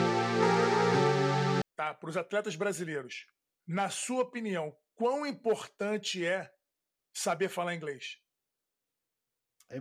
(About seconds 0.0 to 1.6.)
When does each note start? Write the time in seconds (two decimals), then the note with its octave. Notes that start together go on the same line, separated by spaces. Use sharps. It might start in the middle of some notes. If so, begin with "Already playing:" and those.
Already playing: A#2 F3 G4 A4
0.42 G#4 A#4
0.93 C#3 F#3 G4 A4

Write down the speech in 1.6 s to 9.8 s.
tá? Para os atletas brasileiros, na sua opinião, quão importante é saber falar inglês? É